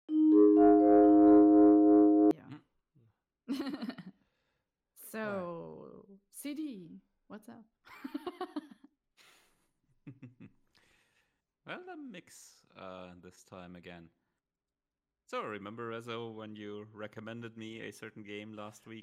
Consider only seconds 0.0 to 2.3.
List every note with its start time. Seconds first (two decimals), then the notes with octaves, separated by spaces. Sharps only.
0.09 D#4
0.32 G#4
0.57 F5
0.80 C5
1.04 D#4
1.27 G#4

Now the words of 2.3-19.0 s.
Yeah. so CD, what's up? well, a mix uh, this time again. So remember, Rezo, when you recommended me a certain game last week?